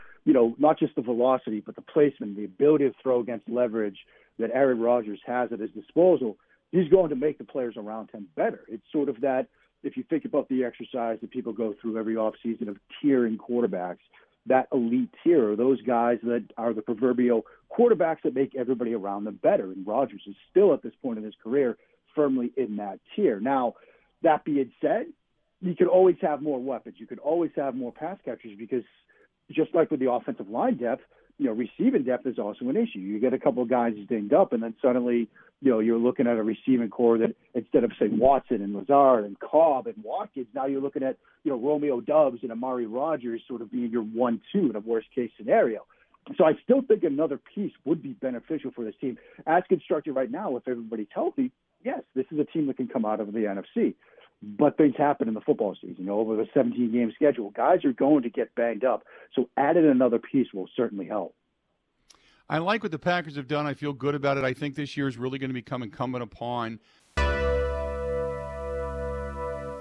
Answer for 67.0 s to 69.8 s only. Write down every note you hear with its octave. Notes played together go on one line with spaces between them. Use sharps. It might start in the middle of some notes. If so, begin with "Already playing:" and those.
C#2 B4 D5 E5